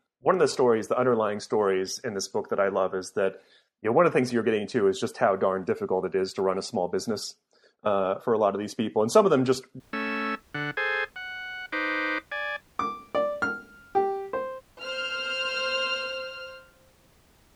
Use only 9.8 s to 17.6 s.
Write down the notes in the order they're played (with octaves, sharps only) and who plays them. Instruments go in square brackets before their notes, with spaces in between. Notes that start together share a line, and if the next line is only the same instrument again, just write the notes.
[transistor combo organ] A3 C#4 E6
D3 F#5
G#4 A4 C5 G#5
F#5
D#4 B4 C5 D6
D5 G#5
[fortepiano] D6
D5
F6
G4
C5
[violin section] C5 F6